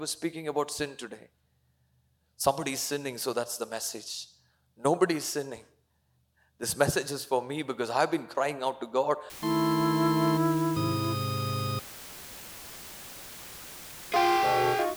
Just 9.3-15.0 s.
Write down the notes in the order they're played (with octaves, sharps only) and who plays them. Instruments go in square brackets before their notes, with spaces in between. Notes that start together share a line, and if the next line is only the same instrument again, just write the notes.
[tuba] D#3 [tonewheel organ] A3 C6 [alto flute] E4
[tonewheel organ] G#2 C3 D#6
[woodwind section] F4 [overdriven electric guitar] G#4 G5
[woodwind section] D2 B2
D#4 F4 F#4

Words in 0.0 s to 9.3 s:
was speaking about sin today. Somebody is sinning, so that's the message. Nobody is sinning. This message is for me because I've been crying out to God.